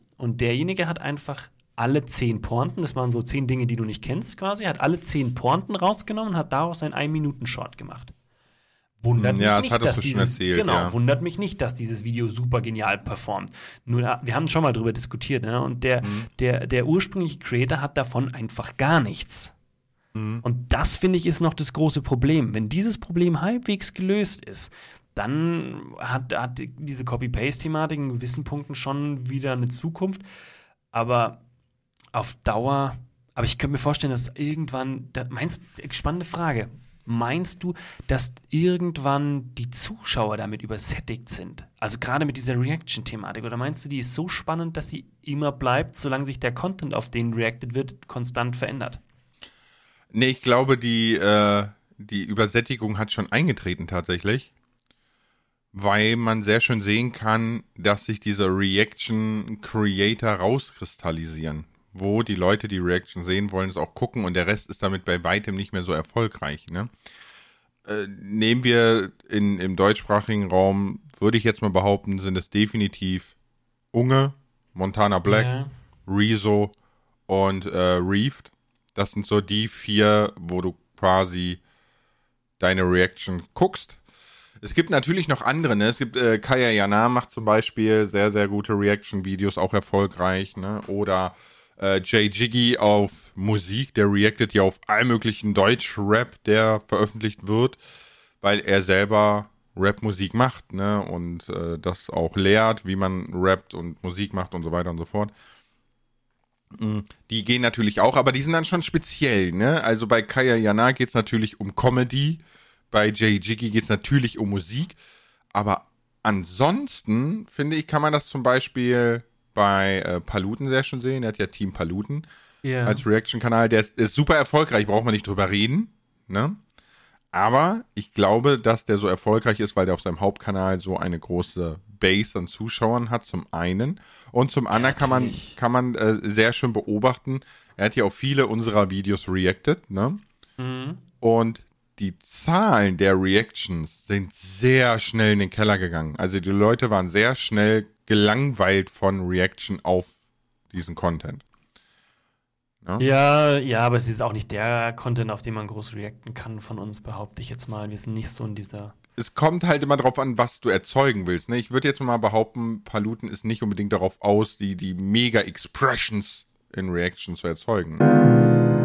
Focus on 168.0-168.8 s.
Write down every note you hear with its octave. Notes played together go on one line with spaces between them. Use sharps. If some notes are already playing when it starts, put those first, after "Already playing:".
Already playing: D3 D#3 G#3 B3 D4 F4
B2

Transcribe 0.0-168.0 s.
Und derjenige hat einfach alle zehn Pointen, das waren so zehn Dinge, die du nicht kennst quasi, hat alle zehn Pointen rausgenommen und hat daraus ein Ein-Minuten-Short gemacht. Wundert ja, mich nicht, dass dieses, erzählt, genau, ja. wundert mich nicht, dass dieses Video super genial performt. Nur, wir haben schon mal drüber diskutiert, ne? Und der, mhm. der, der ursprüngliche Creator hat davon einfach gar nichts. Mhm. Und das finde ich ist noch das große Problem. Wenn dieses Problem halbwegs gelöst ist, dann hat, hat diese Copy-Paste-Thematik in gewissen Punkten schon wieder eine Zukunft. Aber auf Dauer, aber ich könnte mir vorstellen, dass irgendwann, da, meinst, spannende Frage, Meinst du, dass irgendwann die Zuschauer damit übersättigt sind? Also gerade mit dieser Reaction-Thematik. Oder meinst du, die ist so spannend, dass sie immer bleibt, solange sich der Content, auf den reacted wird, konstant verändert? Nee, ich glaube, die, äh, die Übersättigung hat schon eingetreten tatsächlich. Weil man sehr schön sehen kann, dass sich diese Reaction-Creator rauskristallisieren wo die Leute die Reaction sehen wollen, es auch gucken und der Rest ist damit bei weitem nicht mehr so erfolgreich. Ne? Äh, nehmen wir in, im deutschsprachigen Raum, würde ich jetzt mal behaupten, sind es definitiv Unge, Montana Black, ja. Rezo und äh, Reefed. Das sind so die vier, wo du quasi deine Reaction guckst. Es gibt natürlich noch andere, ne? Es gibt äh, Kaya Jana macht zum Beispiel sehr, sehr gute Reaction-Videos, auch erfolgreich, ne? Oder äh, Jay Jiggy auf Musik, der reactet ja auf all möglichen Deutsch-Rap, der veröffentlicht wird, weil er selber Rap-Musik macht, ne, und äh, das auch lehrt, wie man rappt und Musik macht und so weiter und so fort. Mm, die gehen natürlich auch, aber die sind dann schon speziell, ne? Also bei Kaya Jana geht's natürlich um Comedy, bei Jay Jiggy geht's natürlich um Musik, aber ansonsten, finde ich, kann man das zum Beispiel bei äh, Paluten sehr schön sehen. Er hat ja Team Paluten yeah. als Reaction-Kanal. Der ist, ist, super erfolgreich, braucht man nicht drüber reden. Ne? Aber ich glaube, dass der so erfolgreich ist, weil der auf seinem Hauptkanal so eine große Base an Zuschauern hat, zum einen. Und zum anderen kann man, kann man äh, sehr schön beobachten, er hat ja auf viele unserer Videos reacted, ne? Mhm. Und die Zahlen der Reactions sind sehr schnell in den Keller gegangen. Also die Leute waren sehr schnell gelangweilt von Reaction auf diesen Content. Ja? ja, ja, aber es ist auch nicht der Content, auf den man groß reacten kann von uns, behaupte ich jetzt mal. Wir sind nicht so in dieser. Es kommt halt immer darauf an, was du erzeugen willst. Ne? Ich würde jetzt mal behaupten, Paluten ist nicht unbedingt darauf aus, die, die Mega-Expressions in Reaction zu erzeugen.